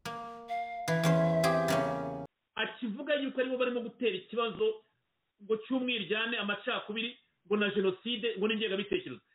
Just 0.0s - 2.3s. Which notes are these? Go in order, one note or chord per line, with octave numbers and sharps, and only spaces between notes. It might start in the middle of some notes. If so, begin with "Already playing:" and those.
A#3
F5
E3 E5
E2 C#4 C5
C4 G4 G#4
C#3 A#3 C#4